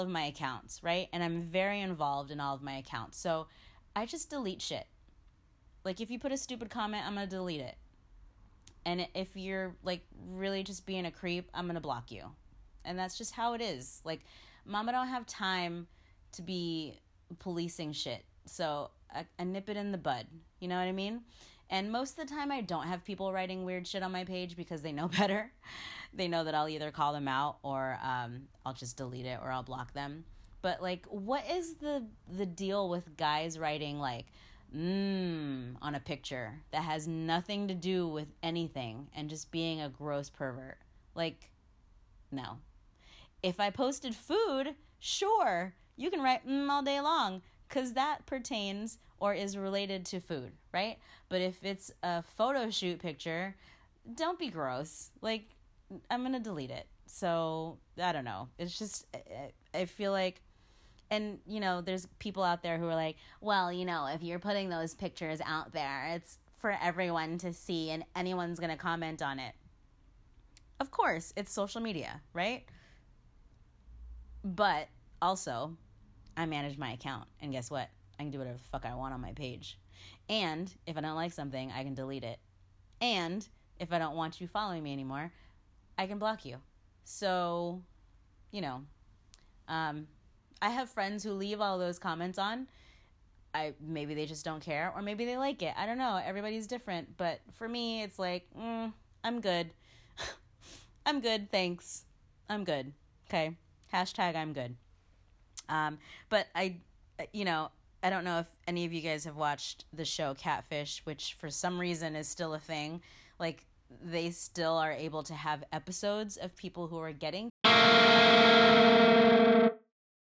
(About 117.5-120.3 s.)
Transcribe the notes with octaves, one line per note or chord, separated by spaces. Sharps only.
A3 A#3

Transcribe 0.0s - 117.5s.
of my accounts, right? And I'm very involved in all of my accounts. So I just delete shit. Like if you put a stupid comment, I'm going to delete it. And if you're like really just being a creep, I'm going to block you. And that's just how it is. Like mama don't have time to be policing shit so I, nip it in the bud. You know what I mean? And most of the time, I don't have people writing weird shit on my page because they know better. they know that I'll either call them out or um, I'll just delete it or I'll block them. But like, what is the the deal with guys writing like mmm on a picture that has nothing to do with anything and just being a gross pervert? Like, no. If I posted food, sure, you can write mmm all day long because that pertains or is related to food, right? But if it's a photo shoot picture, don't be gross. Like, I'm going to delete it. So, I don't know. It's just, I feel like, and, you know, there's people out there who are like, well, you know, if you're putting those pictures out there, it's for everyone to see and anyone's going to comment on it. Of course, it's social media, right? But also, I manage my account. And guess what? I can do whatever the fuck I want on my page. And if I don't like something, I can delete it. And if I don't want you following me anymore, I can block you. So, you know, um, I have friends who leave all those comments on. I maybe they just don't care, or maybe they like it. I don't know. Everybody's different, but for me, it's like, mm, I'm good. I'm good. Thanks. I'm good. Okay. Hashtag I'm good. Um, but I, you know, I don't know if any of you guys have watched the show Catfish, which for some reason is still a thing. Like they still are able to have episodes of people who are getting